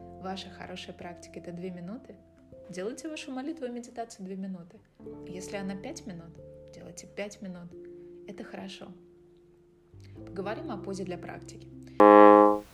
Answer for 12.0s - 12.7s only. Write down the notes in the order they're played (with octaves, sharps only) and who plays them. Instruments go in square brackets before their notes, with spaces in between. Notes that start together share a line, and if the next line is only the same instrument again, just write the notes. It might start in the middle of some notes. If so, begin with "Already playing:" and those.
Already playing: [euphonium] G#2